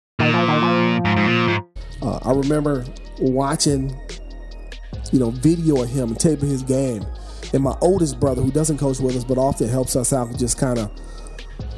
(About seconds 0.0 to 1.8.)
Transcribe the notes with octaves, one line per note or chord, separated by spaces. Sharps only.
A#2 D#3
F3
D#3
F3
G#2
G#2
A#2
G#2